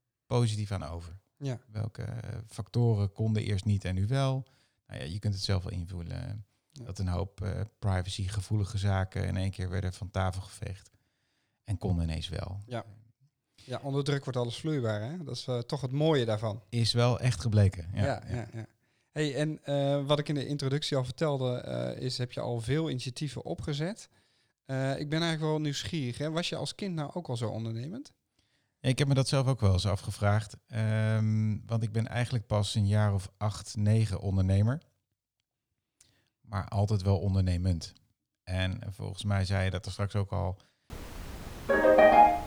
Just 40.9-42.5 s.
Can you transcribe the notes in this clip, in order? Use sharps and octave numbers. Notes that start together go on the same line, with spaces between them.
D#4 G4 A#4 C#5
C5 D#5
D#5 G5
F5 G#5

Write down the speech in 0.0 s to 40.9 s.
positief aan over? Ja. Welke factoren konden eerst niet en nu wel? Nou ja, je kunt het zelf wel invullen. Dat een hoop uh, privacygevoelige zaken in één keer werden van tafel geveegd. En konden ineens wel. Ja. Ja, onder druk wordt alles vloeibaar. Hè? Dat is uh, toch het mooie daarvan. Is wel echt gebleken. Ja, ja, ja. ja. Hey, en uh, wat ik in de introductie al vertelde, uh, is heb je al veel initiatieven opgezet. Uh, ik ben eigenlijk wel nieuwsgierig. Hè? Was je als kind nou ook al zo ondernemend? ik heb me dat zelf ook wel eens afgevraagd. Um, want ik ben eigenlijk pas een jaar of acht, negen ondernemer. Maar altijd wel ondernemend. En volgens mij zei je dat er straks ook al.